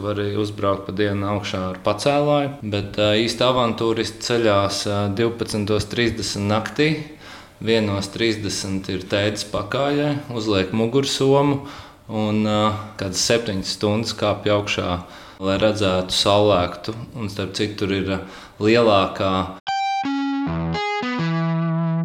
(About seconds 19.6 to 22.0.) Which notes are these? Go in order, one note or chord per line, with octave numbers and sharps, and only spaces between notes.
G5
C#4
E2
G#4
B3
E3